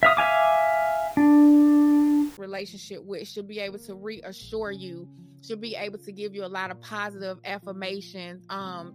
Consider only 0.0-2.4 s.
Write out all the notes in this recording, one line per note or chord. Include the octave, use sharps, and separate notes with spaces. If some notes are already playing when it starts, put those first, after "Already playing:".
E5 F5 D#6
E5 F5 G#5 D6
D4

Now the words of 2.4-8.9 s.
relationship with, should be able to reassure you, should be able to give you a lot of positive affirmations um,